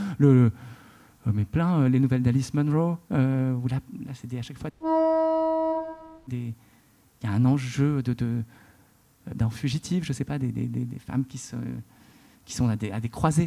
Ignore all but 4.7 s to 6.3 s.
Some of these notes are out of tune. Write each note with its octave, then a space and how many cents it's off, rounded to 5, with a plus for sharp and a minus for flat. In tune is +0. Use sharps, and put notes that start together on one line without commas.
E4 -45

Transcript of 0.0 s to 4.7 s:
Le, euh, mais plein, euh, les nouvelles d'Alice Munro, où là, là c'est à chaque fois